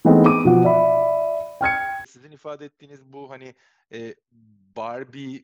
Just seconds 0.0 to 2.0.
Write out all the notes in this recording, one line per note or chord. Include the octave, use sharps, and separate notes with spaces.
E3 G#3 A3 B3 C4 D#4
D6 D#7
B2 F3 F#5
D5 E5 B5
G5 F6 G#6 C#7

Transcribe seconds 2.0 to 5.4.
sizin ifade ettiğiniz bu hani e, Barbie